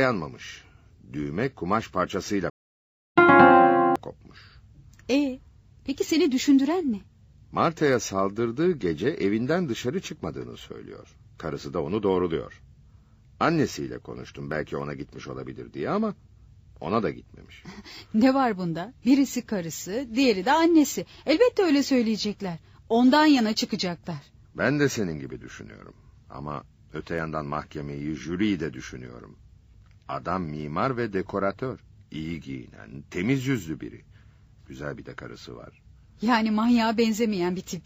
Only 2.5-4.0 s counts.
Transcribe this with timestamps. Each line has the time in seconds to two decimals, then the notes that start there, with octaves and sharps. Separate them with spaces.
3.17 F4
3.28 C#4
3.39 C4